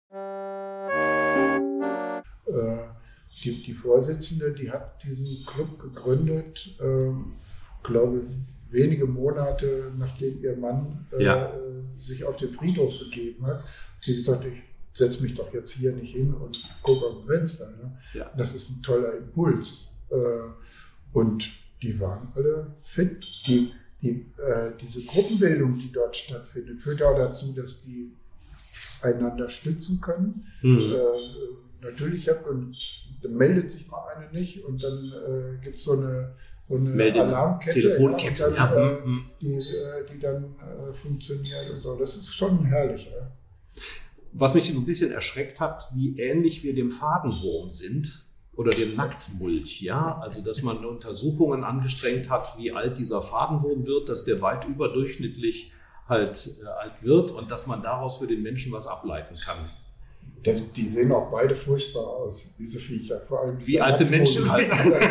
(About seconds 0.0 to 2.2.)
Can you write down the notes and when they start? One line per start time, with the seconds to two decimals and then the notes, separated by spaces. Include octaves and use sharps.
0.13 G3
0.88 D#2 C#5
1.36 C#4 G4
1.81 F#3 A#3 D4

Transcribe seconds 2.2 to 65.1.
äh, die, die Vorsitzende, die hat diesen Club gegründet, ähm, glaube wenige Monate nachdem ihr Mann äh, Ja. äh, sich auf den Friedhof begeben hat. Sie gesagt, ich setze mich doch jetzt hier nicht hin und gucke aus dem Fenster. Ne? Ja. Das ist ein toller Impuls. Äh, und die waren alle fit. Die, die, äh, diese Gruppenbildung, die dort stattfindet, führt auch dazu, dass die einander stützen können. Hm. Äh, natürlich hat, und dann meldet sich mal eine nicht und dann äh, gibt es so eine, so eine Melde- Alarmkette, Telefonkette, ja, dann, ja. äh, Mhm. die, äh, die dann äh, funktioniert und so. Das ist schon herrlich. Ja. Was mich so ein bisschen erschreckt hat, wie ähnlich wir dem Fadenwurm sind oder dem Nacktmulch, ja. Also, dass man Untersuchungen angestrengt hat, wie alt dieser Fadenwurm wird, dass der weit überdurchschnittlich halt äh, alt wird und dass man daraus für den Menschen was ableiten kann. Das, die sehen auch beide furchtbar aus, diese Viecher. Vor allem Wie alte Menschen halt.